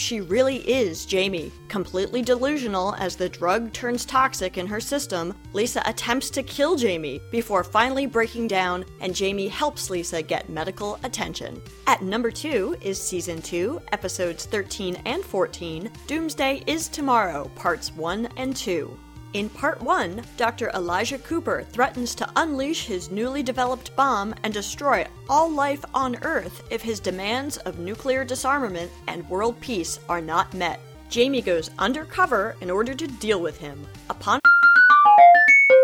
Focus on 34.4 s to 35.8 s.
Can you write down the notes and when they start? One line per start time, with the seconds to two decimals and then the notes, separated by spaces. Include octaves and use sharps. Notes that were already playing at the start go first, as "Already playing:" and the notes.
34.45 F6
34.63 F6
34.76 F#6
34.90 D6
35.05 G#5
35.18 F5
35.35 A6
35.48 C#7
35.70 C5